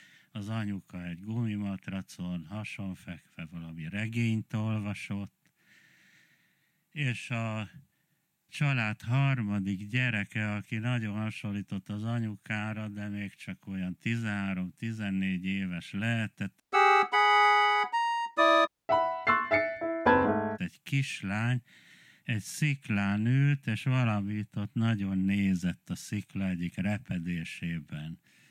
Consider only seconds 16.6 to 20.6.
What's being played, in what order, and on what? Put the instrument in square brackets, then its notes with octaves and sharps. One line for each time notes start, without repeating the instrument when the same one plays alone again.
[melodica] G4 G#4 F#5 E6
G#4 F#5 B5
A#5
E4 D5 D#6
[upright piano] E5 F#5 B5
C6 C#6 E6 F#6 A6 C7
E5 A6 C7 C#7
E4
F#1 D#2 C4 B4 A5 G#6
G#2 A3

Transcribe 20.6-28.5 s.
egy kislány, egy sziklán ült, és valamit ott nagyon nézett a szikla egyik repedésében.